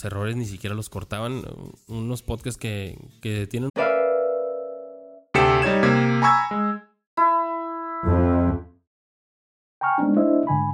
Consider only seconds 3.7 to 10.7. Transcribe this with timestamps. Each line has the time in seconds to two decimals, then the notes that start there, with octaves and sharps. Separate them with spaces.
3.76 C#4 A#4 B4 D5 E5 F5
5.34 D2 C3 G4 A4 C#7 E7
5.62 G3 D#4 C#5 G#6 E7
5.83 C3 A#3 G#6
6.22 G#5 A#5 B5 C#6 E6 G#6
6.51 G#3
7.17 E4
8.07 F2
9.81 G5 G#5 A#5 C#6 F6
9.98 G#3 B3 C4 D4 D#4
10.16 A3 D4 E4 C5 D#5 E5
10.47 G#2 D3 G#5 B5